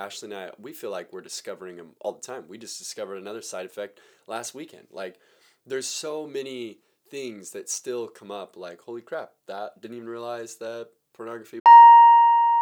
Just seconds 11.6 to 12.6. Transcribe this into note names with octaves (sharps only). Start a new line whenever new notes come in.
A#5